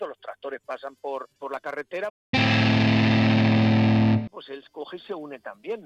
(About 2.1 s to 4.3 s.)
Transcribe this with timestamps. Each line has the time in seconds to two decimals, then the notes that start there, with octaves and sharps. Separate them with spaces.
2.34 A2 C4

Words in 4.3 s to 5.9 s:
pues él coge y se une también,